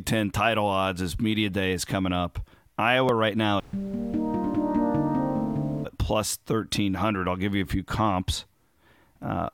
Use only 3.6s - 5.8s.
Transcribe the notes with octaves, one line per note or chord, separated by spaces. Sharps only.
G3
A#3
A#3 D#4
G3 F4
D4
D4 D#4
A#3 D4
D3 D#4
C4
A3
D3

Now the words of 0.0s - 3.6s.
Ten title odds as media day is coming up. Iowa right now